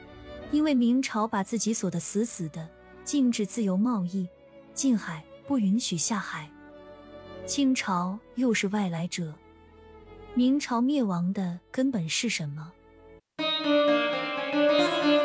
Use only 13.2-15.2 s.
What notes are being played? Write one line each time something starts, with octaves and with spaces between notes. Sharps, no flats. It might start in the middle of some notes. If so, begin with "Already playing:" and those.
D#4
D4
A#3
C4
C#4
D4
D#4
F4
E4
D4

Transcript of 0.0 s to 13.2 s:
因为明朝把自己锁得死死的，禁止自由贸易，禁海。不允许下海。清朝又是外来者。明朝灭亡的根本是什么？